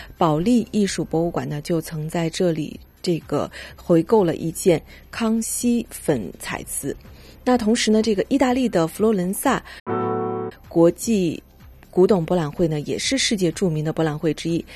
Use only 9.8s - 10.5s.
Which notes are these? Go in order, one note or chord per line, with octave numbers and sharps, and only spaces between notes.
A2 F#3 B3 F#4 A4